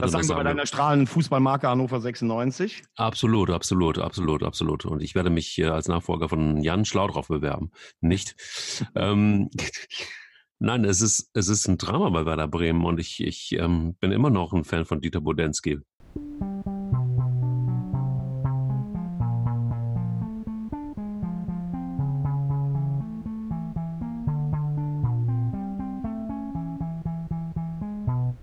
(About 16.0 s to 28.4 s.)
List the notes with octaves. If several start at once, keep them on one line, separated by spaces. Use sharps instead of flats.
D4
G3
G3
B2
B2
D4
F#3
C3
C3
C3
G#3
F3
A#2
A#2
A#2
F3
A3
A3
D4
G#3
F3
F3
C4
C#3
C#3
C#3
E3
A3
A3
E3
E3
A#3
D3
D3
D4
A#2
C4
G3
C4
A3
C#4
E3
E3
E3
E3
E3
G#3
B2